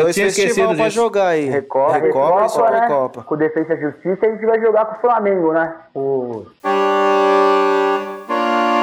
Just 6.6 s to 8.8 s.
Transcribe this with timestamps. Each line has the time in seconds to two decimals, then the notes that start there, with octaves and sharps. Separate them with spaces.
6.64 G3 D4 G4 C#5
8.28 A#3 D4 F4 C#5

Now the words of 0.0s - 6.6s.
Eu dois festivais pra jogar aí. Recopa, Recopa e né? Supercopa. Com Defesa e Justiça, a gente vai jogar com o Flamengo, né? O